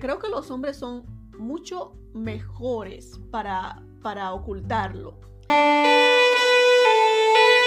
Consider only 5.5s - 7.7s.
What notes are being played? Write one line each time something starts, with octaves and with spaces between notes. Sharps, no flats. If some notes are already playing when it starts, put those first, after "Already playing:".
Already playing: D4
B4
B4
A4
B4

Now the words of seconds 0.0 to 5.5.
creo que los hombres son mucho mejores para, para ocultarlo.